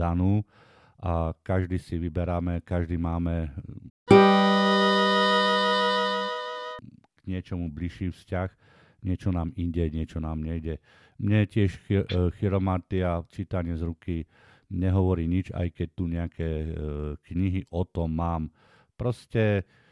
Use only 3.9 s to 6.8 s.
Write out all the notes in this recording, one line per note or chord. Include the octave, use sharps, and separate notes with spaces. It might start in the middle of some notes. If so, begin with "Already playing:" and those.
G3 G4 B4 D#5